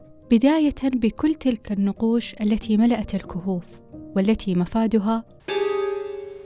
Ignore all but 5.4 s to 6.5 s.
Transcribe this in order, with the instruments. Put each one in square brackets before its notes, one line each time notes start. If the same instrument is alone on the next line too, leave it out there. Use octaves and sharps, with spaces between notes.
[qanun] G4 G#4 C#5 A5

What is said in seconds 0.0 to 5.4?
بداية بكل تلك النقوش التي ملأت الكهوف والتي مفادها